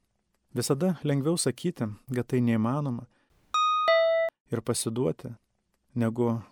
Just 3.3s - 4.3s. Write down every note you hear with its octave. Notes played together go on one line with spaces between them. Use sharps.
D#6
E5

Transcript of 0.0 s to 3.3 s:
Visada lengviau sakyti, kad tai neįmanoma